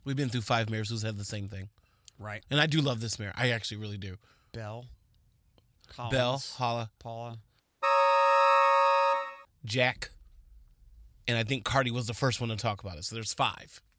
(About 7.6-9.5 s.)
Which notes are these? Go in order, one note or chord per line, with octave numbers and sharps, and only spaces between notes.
C#5 A#5 D#6 E6